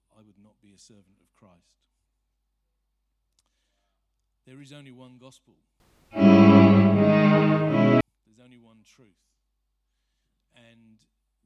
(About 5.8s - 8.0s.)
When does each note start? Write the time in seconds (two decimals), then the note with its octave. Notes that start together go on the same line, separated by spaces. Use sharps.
6.17 G#2 G3 C#4 E4
6.93 D#3 G#3 D#4
7.68 B2 G#3 C#4 E4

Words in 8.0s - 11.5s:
there's only one truth. And,